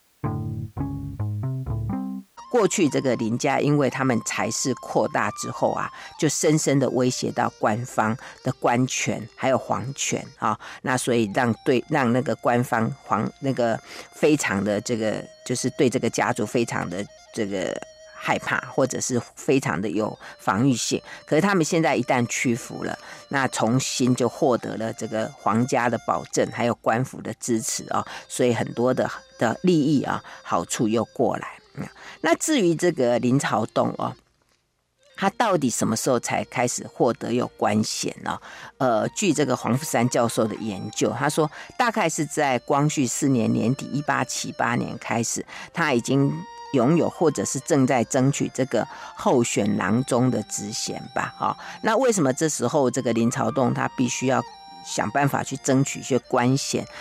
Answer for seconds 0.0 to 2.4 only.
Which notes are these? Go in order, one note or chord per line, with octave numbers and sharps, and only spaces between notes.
F#1 A2 D3
G1 C#2 C#4
G#2
C3
C#2 A2
G3 C4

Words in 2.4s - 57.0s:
过去这个林家，因为他们财势扩大之后啊，就深深的威胁到官方的官权还有皇权啊，那所以让对让那个官方皇那个非常的这个就是对这个家族非常的这个。害怕或者是非常的有防御性，可是他们现在一旦屈服了，那重新就获得了这个皇家的保证，还有官府的支持啊，所以很多的的利益啊好处又过来。那至于这个林朝栋哦，他到底什么时候才开始获得有官衔呢？呃，据这个黄富山教授的研究，他说大概是在光绪四年年底一八七八年开始，他已经。拥有或者是正在争取这个候选郎中的职衔吧，哈。那为什么这时候这个林朝栋他必须要想办法去争取一些官衔？